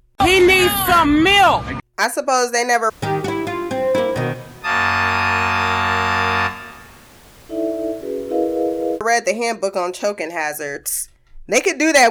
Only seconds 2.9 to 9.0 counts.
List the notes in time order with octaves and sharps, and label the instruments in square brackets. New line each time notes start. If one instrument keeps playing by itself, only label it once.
[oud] D#3 G4
E4 F#4
F4
C4
A#3 E4
B2 D#3
[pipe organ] F#2 A#3 A5 D#6
[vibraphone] D#4 E4 A4 D5 E5
C#4 F#4 G#4 B4
E4 G#4 A#4 B4 D#5 F5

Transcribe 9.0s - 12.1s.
read the handbook on choking hazards. They could do that